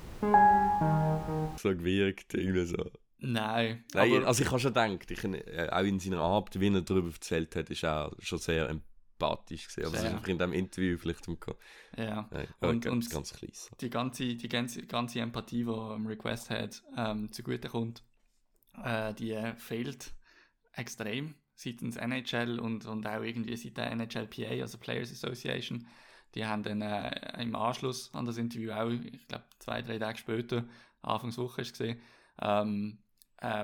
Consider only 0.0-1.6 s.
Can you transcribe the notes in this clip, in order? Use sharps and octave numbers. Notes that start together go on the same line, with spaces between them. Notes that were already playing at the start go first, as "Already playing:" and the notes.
G#3
G3 G#5
D#3
D#3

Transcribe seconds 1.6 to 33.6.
so gewirkt, irgendwie so. Nein, Nein, also ich habe schon gedacht, ich, äh, auch in seiner Art, wie er darüber erzählt hat, ist er schon sehr empathisch gesehen. Aber es ist einfach in diesem Interview vielleicht im Ko- ja. Nein, Und- und, ganz klein. die ganze, die ganze, ganze Empathie, die am Request hat, ähm, zugute kommt, äh, die fehlt extrem seitens NHL und, und auch irgendwie seit der NHLPA, also Players Association. Die haben dann äh, im Anschluss an das Interview auch, ich glaube zwei, drei Tage später, Anfangswoche ist gesehen, ähm, eine